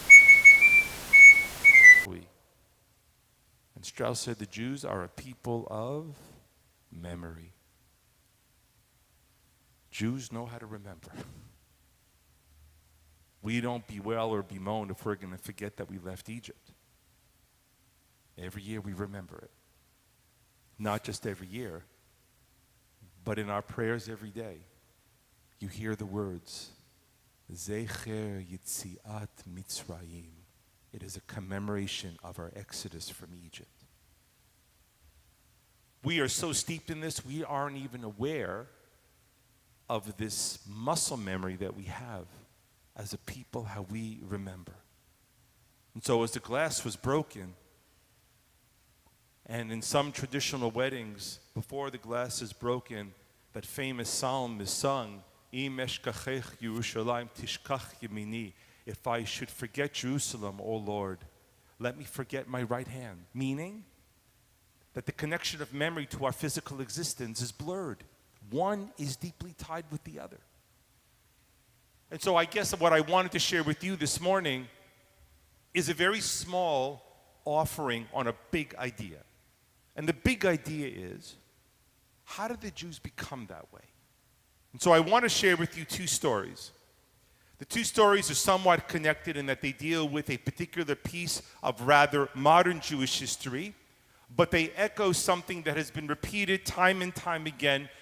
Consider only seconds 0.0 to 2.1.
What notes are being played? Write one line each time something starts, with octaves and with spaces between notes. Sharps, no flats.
C#7
C#7
C#7
D7
C#7
C#7
C7
B6